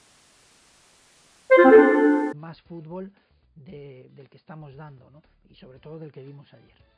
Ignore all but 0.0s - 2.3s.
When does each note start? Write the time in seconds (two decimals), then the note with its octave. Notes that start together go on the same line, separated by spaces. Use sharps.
1.51 C5
1.57 F4
1.64 C4
1.71 A4
1.77 D4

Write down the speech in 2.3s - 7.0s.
más fútbol de, del que estamos dando, ¿no? Y sobre todo del que vimos ayer.